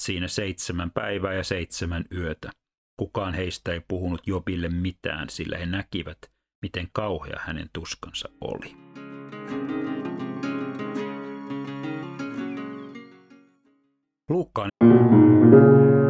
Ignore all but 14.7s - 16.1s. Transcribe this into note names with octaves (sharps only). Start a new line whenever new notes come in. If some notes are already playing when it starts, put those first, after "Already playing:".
A#2
B2
A#2
G#2
A#2
C#3